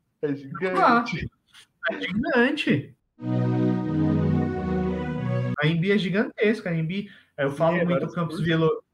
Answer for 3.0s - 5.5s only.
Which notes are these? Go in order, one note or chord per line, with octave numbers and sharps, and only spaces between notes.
B2 F#3 B3 D#4
F#2 D#3 G#3 B3 D#4
F#4
D#2 D#3 F#3 B3
B4
B2 F#3 B3 C#5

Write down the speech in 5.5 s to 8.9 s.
A Embi é gigantesca. A Embi, eu falo Sim, é muito Campos Vila.